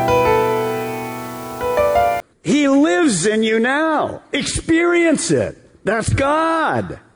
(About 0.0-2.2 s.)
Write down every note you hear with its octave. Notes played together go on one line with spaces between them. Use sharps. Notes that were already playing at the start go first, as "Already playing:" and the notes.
Already playing: B2 G3 B3 E4 E5 G5
B4
A4
B4
D5
F5